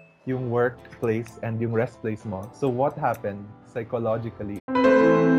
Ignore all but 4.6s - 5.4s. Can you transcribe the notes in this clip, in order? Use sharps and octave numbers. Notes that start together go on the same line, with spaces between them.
C4
B4
A3 C5
E3
C4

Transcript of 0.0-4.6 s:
yung workplace and yung rest place mo. So what happened psychologically